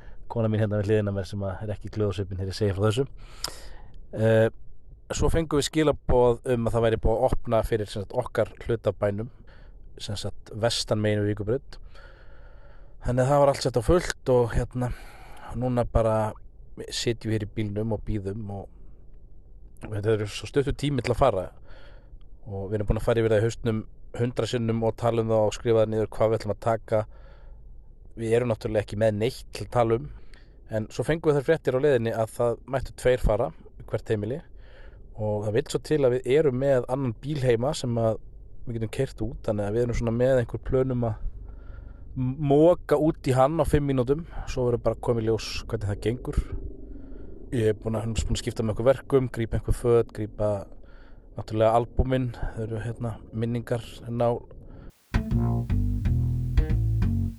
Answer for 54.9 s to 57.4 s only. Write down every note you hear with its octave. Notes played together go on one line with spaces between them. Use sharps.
A3
A#1
G1
E1
D#3
A1
F#1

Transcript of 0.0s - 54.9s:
kona mín hérna við hliðina mér sem er ekki glöðsöpinn hér ég segja frá þessu. Uh, svo fengum við skilaboð um að það væri búin að opna fyrir sagt, okkar hlutabænum vestan meginu vikubrödd Þannig að það var allt sett á fullt og hérna núna bara sitjum við hér í bílnum og býðum og, og þetta er svo stöttu tími til að fara. Og við erum búin að fara yfir það í haustnum hundra sinnum og tala um það og skrifa það niður hvað við ætlum að taka. Við erum náttúrulega ekki með neitt til að tala um en svo fengum við þar fréttir á leðinni að það mættu tveir fara hvert heimili. Og það vil svo til að við erum með annan bíl heima sem við getum kert út þannig að við erum svona með einhver plönum að móka út í hann á 5 mínútum svo verður bara komið ljós hvernig það gengur. Ég er búin að, búin að skipta með einhver verkum, grípa einhver född grípa náttúrulega albúminn þau eru hérna, minningar ná